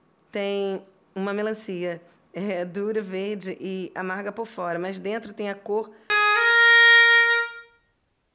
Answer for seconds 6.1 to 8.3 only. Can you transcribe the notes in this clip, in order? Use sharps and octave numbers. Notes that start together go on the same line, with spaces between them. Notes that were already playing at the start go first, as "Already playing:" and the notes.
Already playing: G#4
A#4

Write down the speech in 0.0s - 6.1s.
tem uma melancia. É dura, verde e amarga por fora, mas dentro tem a cor